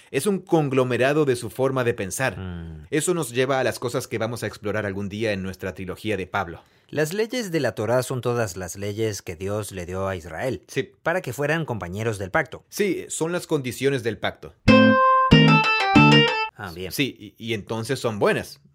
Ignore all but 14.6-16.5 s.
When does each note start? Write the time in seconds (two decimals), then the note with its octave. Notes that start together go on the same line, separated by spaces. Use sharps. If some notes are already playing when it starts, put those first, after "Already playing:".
14.67 A2 A3 C4 C5
15.31 D#3 A3 C4 A#4
15.48 A4
15.64 A4
15.80 G4
15.95 D3 A3 D4 A4
16.12 A#4
16.28 A4